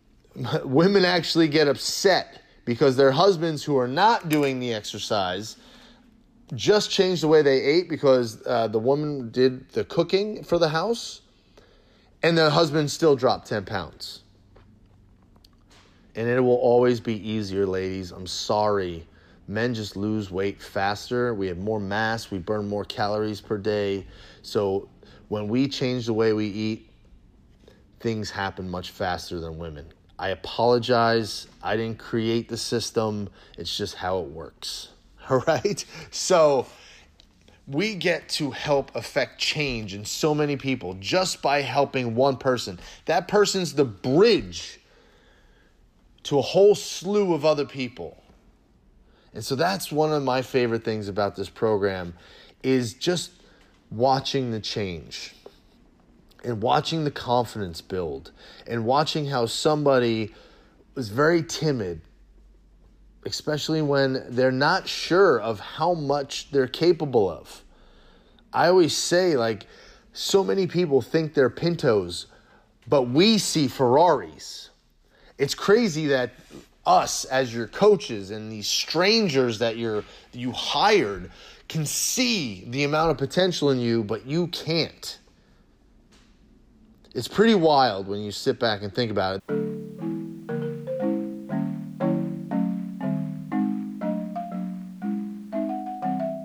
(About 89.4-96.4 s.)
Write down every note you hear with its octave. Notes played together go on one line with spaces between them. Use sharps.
D3 F#3 A3 D4 A4
E3 G#3 B3 E4
D3 F3 A#3 A#4
A#4
C5
G#3 C#4 E4 C5
D#3 G3 A#3 C#4
D#3 F#3 A#3 C#4 E4 C#5
F#3 A3 C#4
D#3 G3 C4
G#3 C4 D#4
F#3 A3 D4 D#5
F5
F#3 A#3 D4
G#3 C#4 E4
G#3 C4 D#4 E5
F#5
F#5
E3 G3 C4 F#5
E5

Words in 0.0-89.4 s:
women actually get upset because their husbands who are not doing the exercise just changed the way they ate because uh, the woman did the cooking for the house and the husband still dropped 10 pounds. And it will always be easier, ladies. I'm sorry. Men just lose weight faster. We have more mass. We burn more calories per day. So when we change the way we eat, things happen much faster than women. I apologize. I didn't create the system. It's just how it works. All right? So we get to help affect change in so many people just by helping one person. That person's the bridge to a whole slew of other people. And so that's one of my favorite things about this program is just watching the change and watching the confidence build and watching how somebody was very timid especially when they're not sure of how much they're capable of. I always say like so many people think they're pintos but we see ferraris. It's crazy that us as your coaches and these strangers that you're you hired can see the amount of potential in you but you can't it's pretty wild when you sit back and think about it.